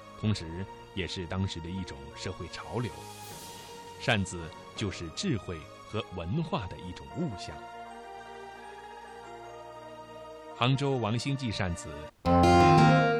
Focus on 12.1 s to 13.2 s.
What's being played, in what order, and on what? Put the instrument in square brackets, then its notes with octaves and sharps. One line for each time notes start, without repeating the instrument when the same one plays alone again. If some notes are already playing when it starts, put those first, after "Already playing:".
[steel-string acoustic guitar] F2 [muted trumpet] C4
[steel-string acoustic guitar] F4
D#3
A#3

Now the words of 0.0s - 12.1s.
同时也是当时的一种社会潮流。扇子就是智慧和文化的一种物象。杭州王兴记扇子